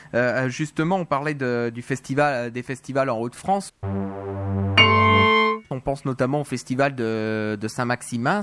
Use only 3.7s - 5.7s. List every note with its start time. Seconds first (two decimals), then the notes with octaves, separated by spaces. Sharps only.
3.83 G2
4.78 A3 C6 C#7 F7